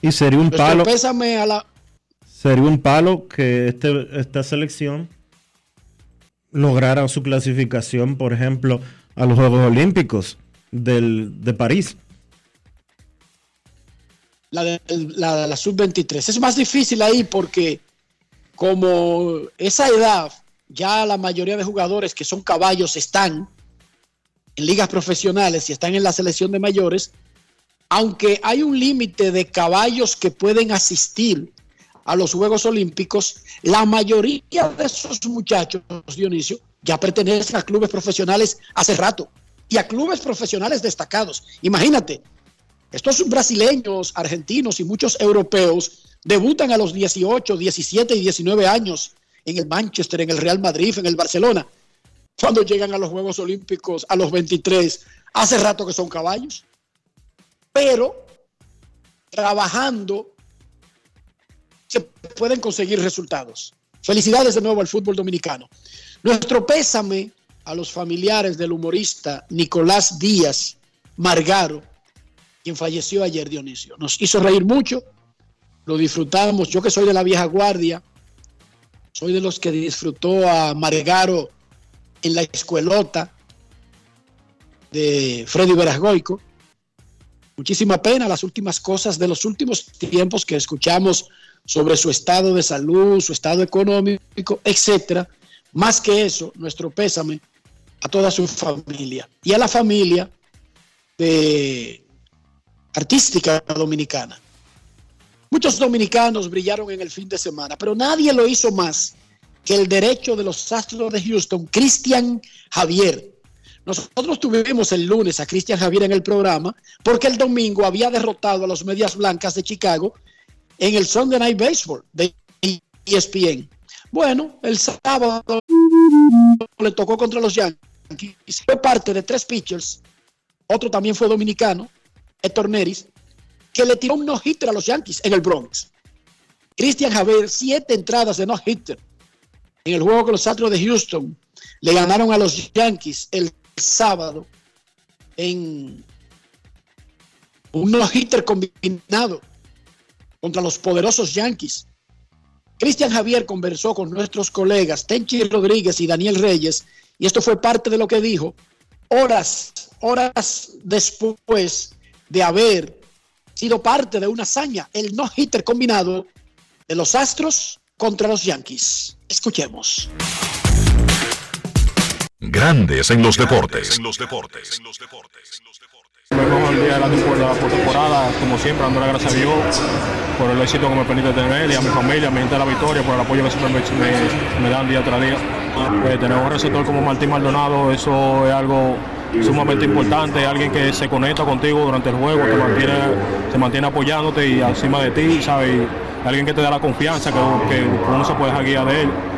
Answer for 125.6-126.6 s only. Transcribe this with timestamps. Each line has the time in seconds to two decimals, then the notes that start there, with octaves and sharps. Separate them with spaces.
125.70 E4
125.90 E4
126.10 D4
126.31 A#3